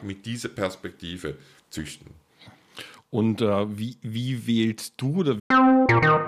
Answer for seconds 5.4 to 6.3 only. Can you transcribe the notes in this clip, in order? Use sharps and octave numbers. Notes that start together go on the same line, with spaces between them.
C4
A#2
D#3